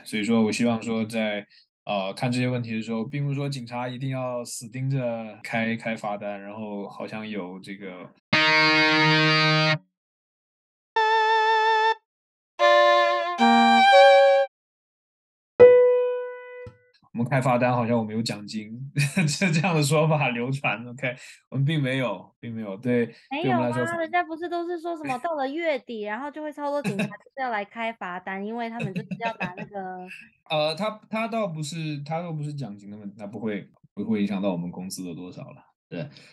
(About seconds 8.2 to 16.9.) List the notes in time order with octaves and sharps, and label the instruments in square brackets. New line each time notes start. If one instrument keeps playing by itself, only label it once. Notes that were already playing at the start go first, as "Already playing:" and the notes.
[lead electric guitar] D#3 D#4
[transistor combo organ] A4 A5
[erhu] F4 [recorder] D5
[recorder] A#3 [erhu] G5
[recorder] C#5
[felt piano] B4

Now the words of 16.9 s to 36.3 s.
我们开罚单，好像我们有奖金，是这样的说法流传。OK，我们并没有，并没有对，没有啊，人家不是都是说什么到了月底，然后就会超多警察就是要来开罚单，因为他们就是要拿那个。呃，他他倒不是，他倒不是奖金的问题，他不会不会影响到我们工资的多少了，对。